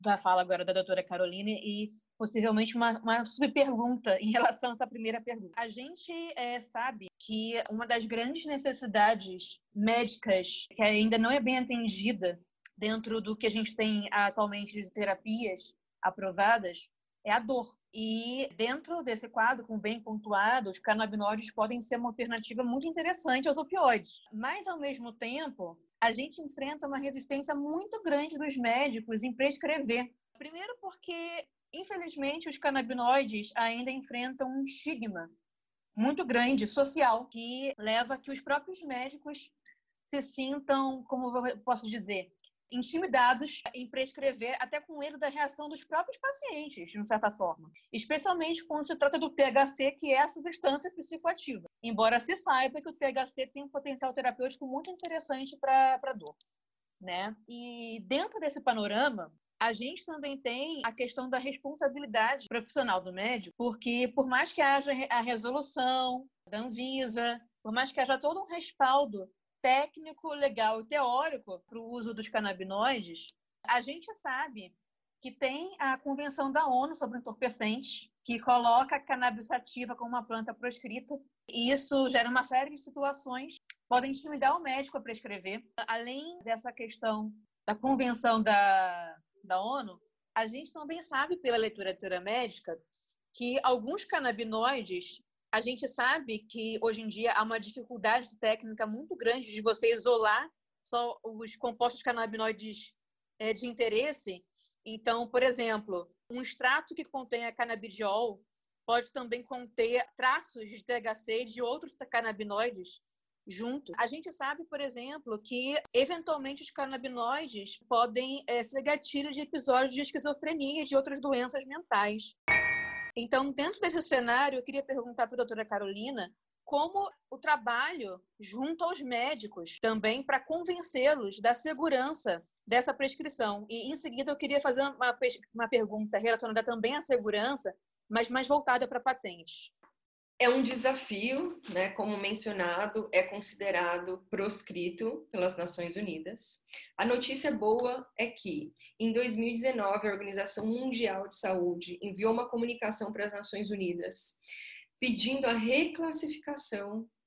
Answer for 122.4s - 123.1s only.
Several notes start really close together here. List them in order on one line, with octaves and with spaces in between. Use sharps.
C#7 A#6 D7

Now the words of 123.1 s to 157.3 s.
Então, dentro desse cenário, eu queria perguntar para a doutora Carolina como o trabalho junto aos médicos também para convencê-los da segurança dessa prescrição. E em seguida eu queria fazer uma, uma pergunta relacionada também à segurança, mas mais voltada para patentes. É um desafio, né? Como mencionado, é considerado proscrito pelas Nações Unidas. A notícia boa é que, em 2019, a Organização Mundial de Saúde enviou uma comunicação para as Nações Unidas pedindo a reclassificação